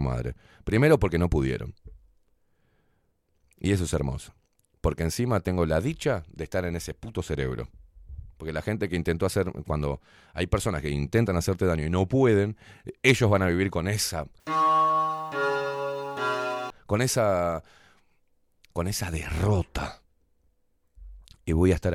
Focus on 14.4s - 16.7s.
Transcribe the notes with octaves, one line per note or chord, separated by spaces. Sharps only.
D#3
C#3
B2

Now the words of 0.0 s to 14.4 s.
madre. Primero porque no pudieron. Y eso es hermoso. Porque encima tengo la dicha de estar en ese puto cerebro. Porque la gente que intentó hacer, cuando hay personas que intentan hacerte daño y no pueden, ellos van a vivir con esa,